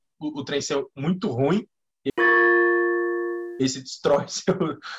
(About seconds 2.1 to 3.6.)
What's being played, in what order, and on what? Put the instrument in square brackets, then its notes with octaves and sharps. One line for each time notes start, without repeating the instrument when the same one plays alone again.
[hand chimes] F4 A#4 C#6 G#6 A6